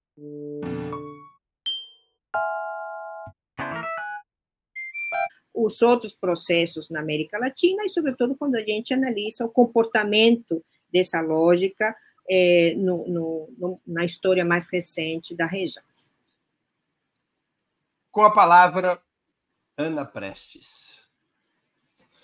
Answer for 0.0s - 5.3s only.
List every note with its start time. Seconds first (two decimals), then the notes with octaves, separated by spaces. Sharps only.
0.18 D3
0.62 F2 B2
0.92 C#6
1.66 G7
2.34 E5 F#5 G#5 C6 F6
3.59 C#3 B3 D4 E4 C5
3.71 E3 A3 A#4
3.83 E5
3.98 G#5 F#6
4.76 C7
4.93 D7
5.12 E5 F5 G5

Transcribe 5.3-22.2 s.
os outros processos na América Latina e, sobretudo, quando a gente analisa o comportamento dessa lógica é, no, no, no, na história mais recente da região. Com a palavra, Ana Prestes.